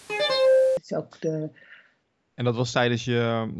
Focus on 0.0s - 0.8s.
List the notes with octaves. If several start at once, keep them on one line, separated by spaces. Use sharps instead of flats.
G#4
D5
C5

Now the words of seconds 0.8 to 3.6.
is ook de. En dat was tijdens je